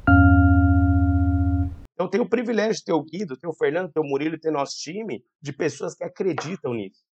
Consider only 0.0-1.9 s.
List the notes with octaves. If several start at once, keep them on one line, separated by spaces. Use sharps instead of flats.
E2 G2 C#4 F5 F6